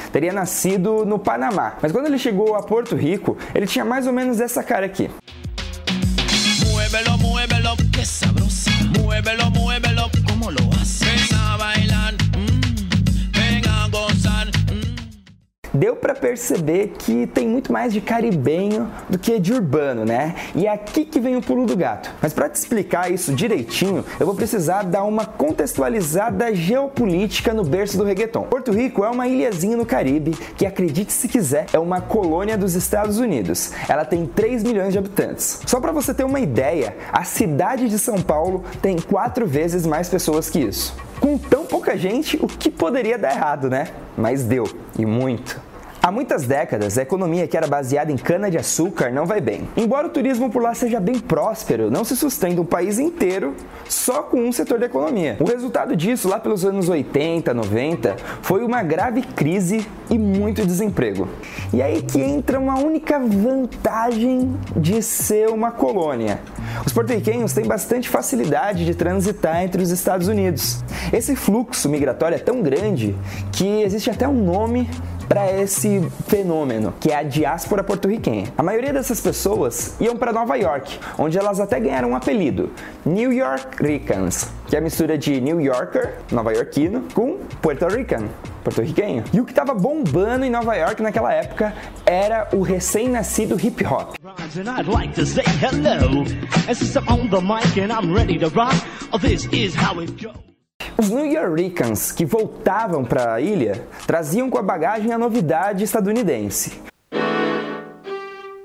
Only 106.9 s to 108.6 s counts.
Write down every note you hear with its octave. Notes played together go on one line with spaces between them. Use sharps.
E3 G#3 A3 C4 D4 F#4
G4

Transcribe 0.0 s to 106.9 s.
teria nascido no Panamá. Mas quando ele chegou a Porto Rico, ele tinha mais ou menos essa cara aqui. Muévelo, muévelo, que sabrosa. Muévelo, muévelo, para perceber que tem muito mais de caribenho do que de urbano, né? E é aqui que vem o pulo do gato. Mas para te explicar isso direitinho, eu vou precisar dar uma contextualizada geopolítica no berço do reggaeton. Porto Rico é uma ilhazinha no Caribe que, acredite se quiser, é uma colônia dos Estados Unidos. Ela tem 3 milhões de habitantes. Só para você ter uma ideia, a cidade de São Paulo tem quatro vezes mais pessoas que isso. Com tão pouca gente, o que poderia dar errado, né? Mas deu, e muito. Há muitas décadas, a economia que era baseada em cana-de-açúcar não vai bem. Embora o turismo por lá seja bem próspero, não se sustenta um país inteiro só com um setor da economia. O resultado disso, lá pelos anos 80, 90, foi uma grave crise e muito desemprego. E aí que entra uma única vantagem de ser uma colônia. Os porto-riquenhos têm bastante facilidade de transitar entre os Estados Unidos. Esse fluxo migratório é tão grande que existe até um nome para esse fenômeno, que é a diáspora porto-riquenha. A maioria dessas pessoas iam para Nova York, onde elas até ganharam um apelido, New York Ricans, que é a mistura de New Yorker, nova-iorquino, com Puerto Rican, porto-riquenho. E o que estava bombando em Nova York naquela época era o recém-nascido hip hop. Os New Yorkers que voltavam para a ilha traziam com a bagagem a novidade estadunidense,